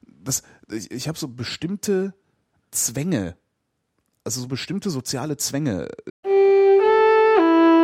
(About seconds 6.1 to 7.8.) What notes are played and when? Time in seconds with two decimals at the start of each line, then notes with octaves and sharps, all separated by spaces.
6.27 G4
6.82 A4
7.38 E4